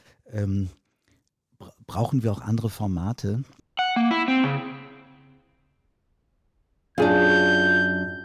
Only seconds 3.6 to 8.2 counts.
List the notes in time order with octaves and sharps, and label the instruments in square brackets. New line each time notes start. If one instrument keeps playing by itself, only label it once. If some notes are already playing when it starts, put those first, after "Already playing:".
[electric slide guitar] F#5
A#3
E4
C4
C#3
[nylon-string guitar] F#2 D4 [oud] F4 G#4 [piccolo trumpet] G6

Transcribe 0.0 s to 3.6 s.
Ähm, brauchen wir auch andere Formate